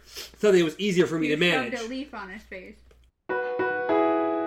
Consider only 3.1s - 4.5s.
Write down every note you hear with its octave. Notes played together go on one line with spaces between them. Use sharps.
F#4 B4
F#4 B4
E4 G#4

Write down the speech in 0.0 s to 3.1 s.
Something that was easier for me He to manage. a leaf on his face.